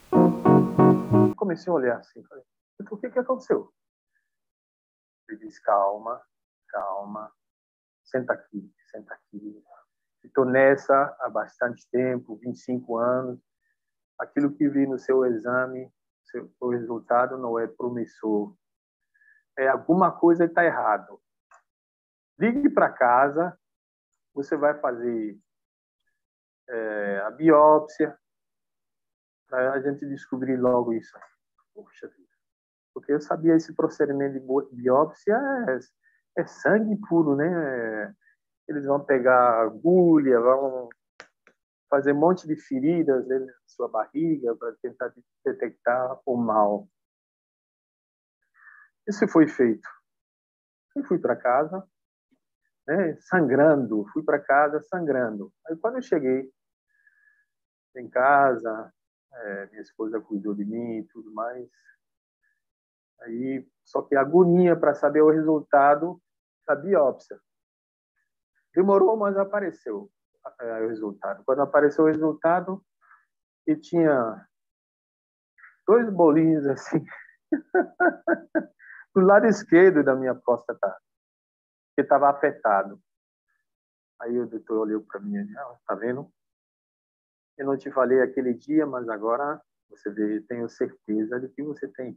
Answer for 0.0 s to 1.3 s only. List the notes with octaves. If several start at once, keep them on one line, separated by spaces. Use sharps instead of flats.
F3 A#3 D#4 F#4
C#3 F#3 A#3 D#4 F#4
C#3 F#3 A#3 D#4 F#4
A#2 G#3 D#4 F#4